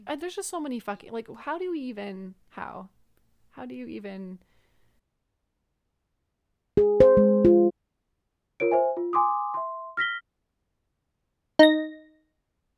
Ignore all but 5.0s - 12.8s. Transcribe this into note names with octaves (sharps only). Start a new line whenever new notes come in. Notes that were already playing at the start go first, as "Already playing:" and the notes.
G#4
C5
G#3
F4
F4 A#4 C#5 D7
C5 E5 G#5
F4
G#5 C6 D6 D#6
E5 C6
F6 A#6 B6 G7
D#4 A#6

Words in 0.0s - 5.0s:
Uh, there's just so many fucking like. How do you even how? How do you even?